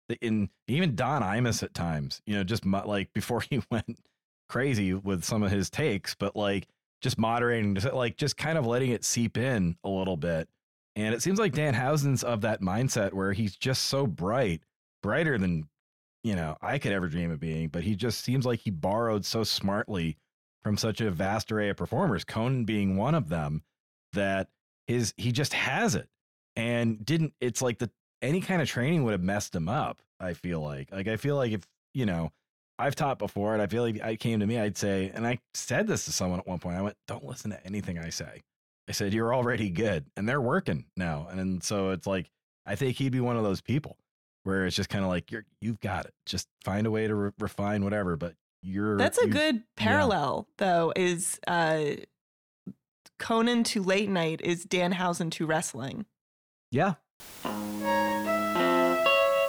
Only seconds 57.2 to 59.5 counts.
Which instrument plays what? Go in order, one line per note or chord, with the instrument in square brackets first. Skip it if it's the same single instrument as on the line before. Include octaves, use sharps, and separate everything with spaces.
[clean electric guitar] B1 G#2
[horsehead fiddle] C#5 A#5
E5
[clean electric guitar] F3 C4
C#5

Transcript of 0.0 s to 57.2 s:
in even Don Imus at times, you know, just like before he went crazy with some of his takes, but like just moderating, just like just kind of letting it seep in a little bit. And it seems like Danhausen's of that mindset where he's just so bright, brighter than you know I could ever dream of being. But he just seems like he borrowed so smartly from such a vast array of performers, Conan being one of them, that his he just has it and didn't. It's like the any kind of training would have messed him up. I feel like like I feel like if you know I've taught before, and I feel like I came to me, I'd say, and I said this to someone at one point. I went, "Don't listen to anything I say." I said, "You're already good," and they're working now, and then, so it's like I think he'd be one of those people where it's just kind of like you're you've got it. Just find a way to re- refine whatever, but you're That's a you- good parallel, though, is uh, Conan to late night is Dan Danhausen to wrestling. Yeah.